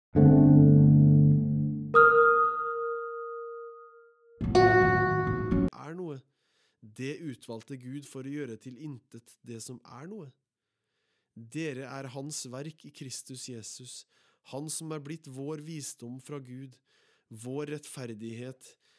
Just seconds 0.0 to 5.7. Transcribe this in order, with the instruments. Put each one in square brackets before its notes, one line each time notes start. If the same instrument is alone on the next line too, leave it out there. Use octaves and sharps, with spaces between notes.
[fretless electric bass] G1 D3 A3 C4
[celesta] A#4 D#6 F6
[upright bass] A2 F#3
[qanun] F#4
[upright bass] D#3
G#2
F#3 C#4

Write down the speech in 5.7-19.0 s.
er noe, det utvalgte Gud for å gjøre til intet det som er noe. Dere er Hans verk i Kristus Jesus, Han som er blitt vår visdom fra Gud, vår rettferdighet,